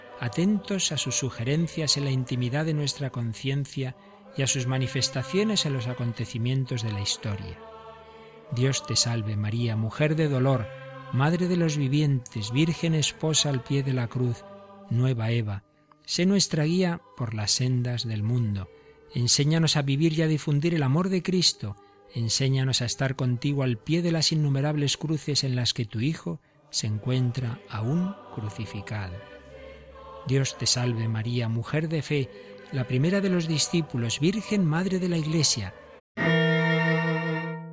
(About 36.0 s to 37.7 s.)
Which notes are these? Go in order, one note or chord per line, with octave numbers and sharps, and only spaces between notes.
E3 A#4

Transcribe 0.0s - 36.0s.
atentos a sus sugerencias en la intimidad de nuestra conciencia y a sus manifestaciones en los acontecimientos de la historia. Dios te salve María, mujer de dolor, Madre de los vivientes, Virgen esposa al pie de la cruz, nueva Eva, sé nuestra guía por las sendas del mundo. Enséñanos a vivir y a difundir el amor de Cristo. Enséñanos a estar contigo al pie de las innumerables cruces en las que tu Hijo se encuentra aún crucificado. Dios te salve María, mujer de fe, la primera de los discípulos, Virgen Madre de la Iglesia.